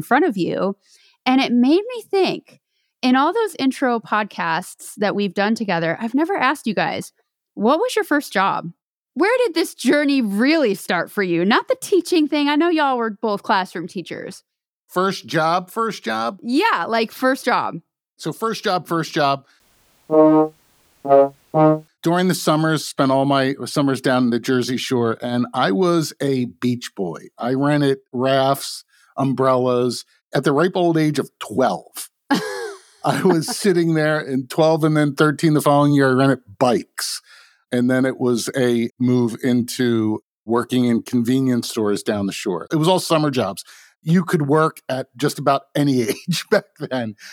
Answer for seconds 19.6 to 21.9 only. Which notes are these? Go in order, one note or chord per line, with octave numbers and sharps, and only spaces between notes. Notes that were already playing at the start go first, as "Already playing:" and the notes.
D#3
C#3
D#3